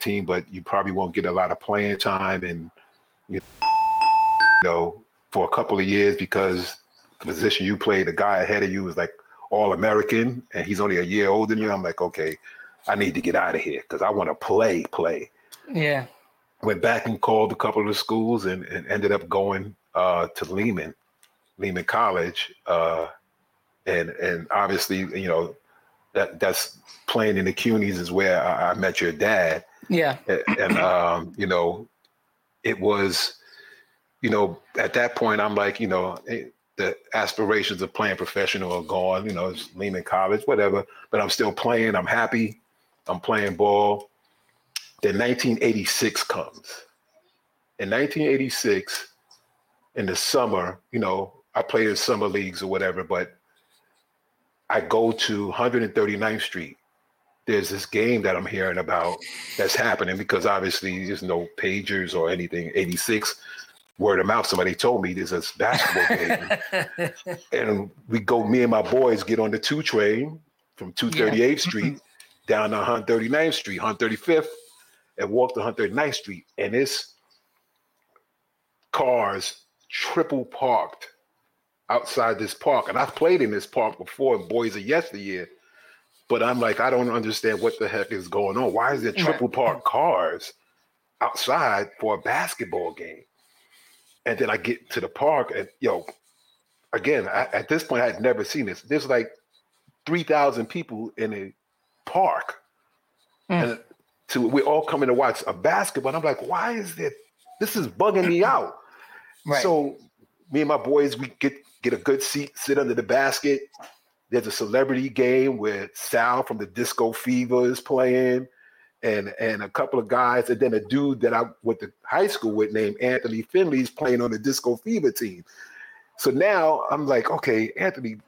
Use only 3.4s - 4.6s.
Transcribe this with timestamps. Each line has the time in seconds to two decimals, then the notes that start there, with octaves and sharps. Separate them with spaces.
3.62 A5
4.01 A5
4.40 G6